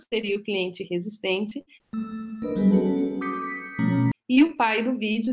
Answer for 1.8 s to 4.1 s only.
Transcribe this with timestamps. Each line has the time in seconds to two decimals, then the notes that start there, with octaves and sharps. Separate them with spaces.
1.93 A3 E6
2.42 A#3 D4 B4 D#5
2.56 F#3 G3 B3 G#4
2.71 C#4 F#4 A4
3.21 D6 D#6 G6 B6 C#7
3.79 B2 F3 A3 C#4 A#5 B6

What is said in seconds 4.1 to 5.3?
e o pai do vídeo